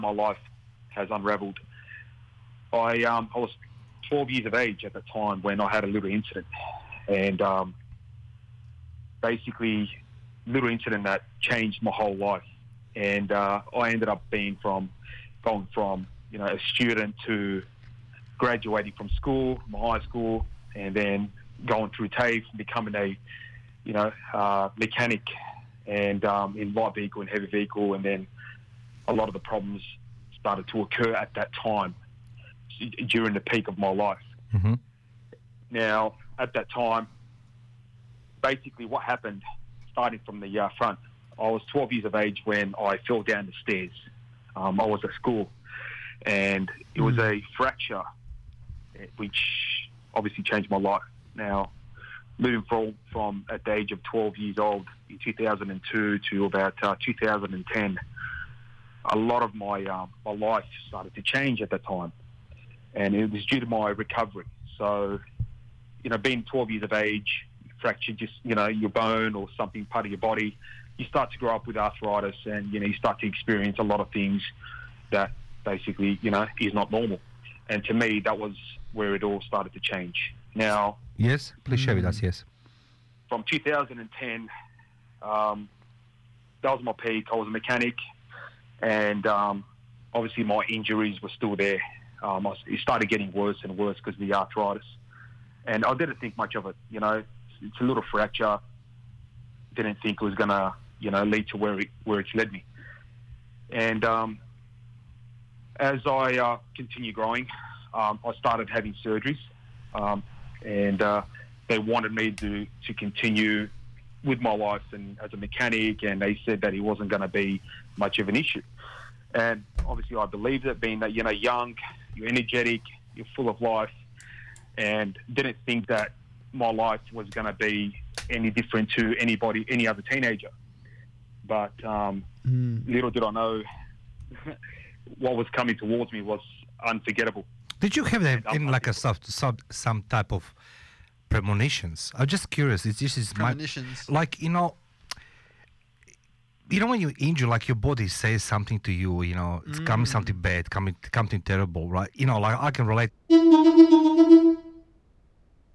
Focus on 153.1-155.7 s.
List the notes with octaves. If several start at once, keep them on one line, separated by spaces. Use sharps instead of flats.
E4
D#4
E4
E4
D#4
D#4
E4
E4